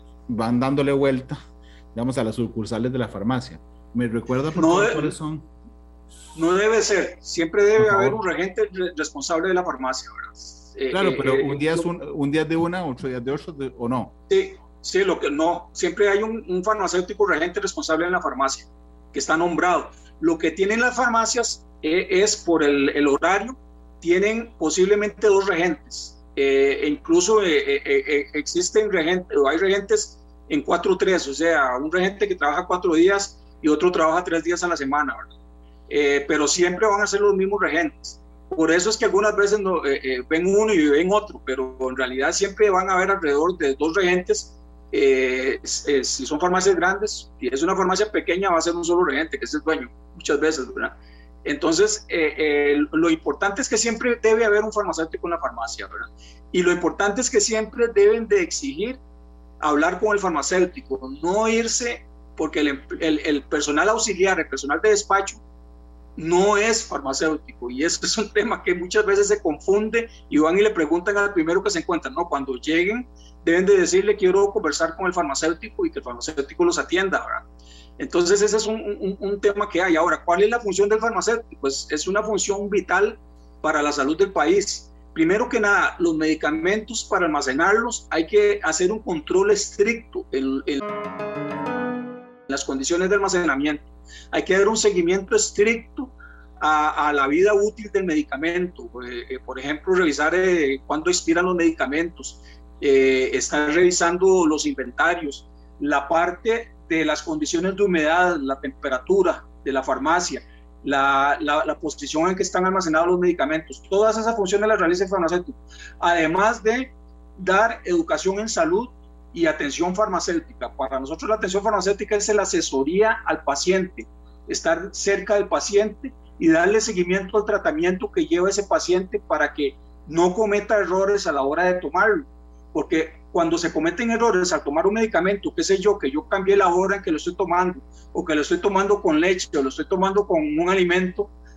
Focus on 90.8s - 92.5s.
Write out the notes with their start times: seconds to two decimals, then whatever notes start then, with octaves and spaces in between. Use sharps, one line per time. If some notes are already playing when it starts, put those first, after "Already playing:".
Already playing: G#3
90.89 F#2
91.04 F#2
91.19 G#3
91.35 D3
91.51 F#2
91.66 B3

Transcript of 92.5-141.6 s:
las condiciones de almacenamiento hay que dar un seguimiento estricto a, la vida útil del medicamento. Eh, eh, por ejemplo, revisar eh, cuándo expiran los medicamentos, estar revisando los inventarios, la parte de las condiciones de humedad, la temperatura de la farmacia, la, la, posición en que están almacenados los medicamentos. Todas esas funciones las realiza el farmacéutico. Además de dar educación en salud y atención farmacéutica. Para nosotros la atención farmacéutica es la asesoría al paciente, estar cerca del paciente y darle seguimiento al tratamiento que lleva ese paciente para que no cometa errores a la hora de tomarlo. Porque cuando se cometen errores al tomar un medicamento, qué sé yo, que yo cambié la hora en que lo estoy tomando, o que lo estoy tomando con leche, o lo estoy tomando con un alimento,